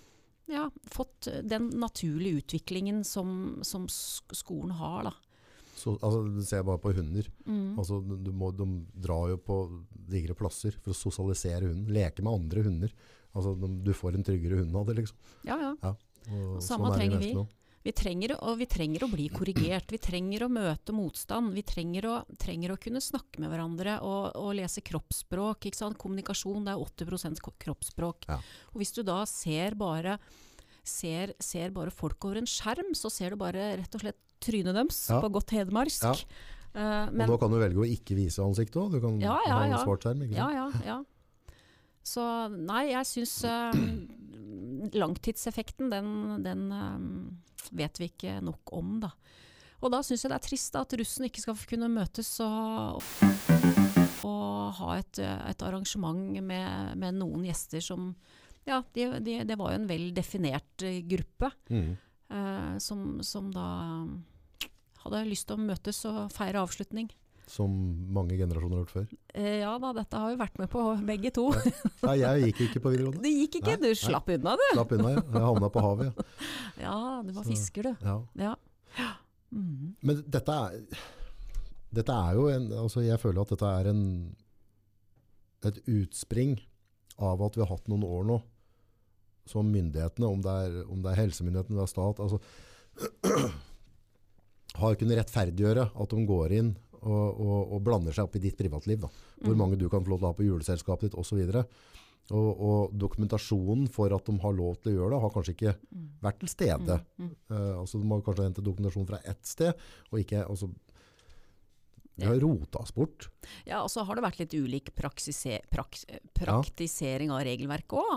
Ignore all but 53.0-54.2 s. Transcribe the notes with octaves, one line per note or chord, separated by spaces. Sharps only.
G2
E2
F2
G2
F2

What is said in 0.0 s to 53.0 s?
ja, fått den naturlige utviklingen som, som skolen har. Da. Så, altså, det ser jeg bare på hunder. Mm. Altså, du må, de drar jo på digre plasser for å sosialisere hunden. Leke med andre hunder. Altså, de, du får en tryggere hund av det, liksom. Ja, ja. Og Samme sånn trenger vi. Vi trenger, og vi trenger å bli korrigert. Vi trenger å møte motstand. Vi trenger å, trenger å kunne snakke med hverandre og, og lese kroppsspråk. Kommunikasjon det er 80 ko- kroppsspråk. Ja. Og hvis du da ser bare, ser, ser bare folk over en skjerm, så ser du bare rett og slett trynet deres Ja. på godt hedmarsk. Ja. Eh, Og nå kan du velge å ikke vise ansiktet òg. Du kan Ja, ja, ha en ja. svart skjerm. Ja, ja, ja. Så nei, jeg syns uh, langtidseffekten, den, den eh, vet vi ikke nok om, da. Og da syns jeg det er trist da, at russen ikke skal kunne møtes og,